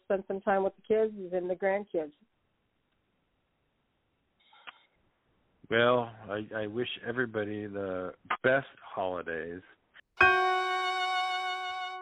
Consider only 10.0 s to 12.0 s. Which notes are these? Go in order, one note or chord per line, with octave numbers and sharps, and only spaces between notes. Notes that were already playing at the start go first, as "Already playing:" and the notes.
F#4 F#5 C#6 F#6 G6 D#7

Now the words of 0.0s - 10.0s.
to spend some time with the kids and the grandkids. Well, I, I wish everybody the best holidays.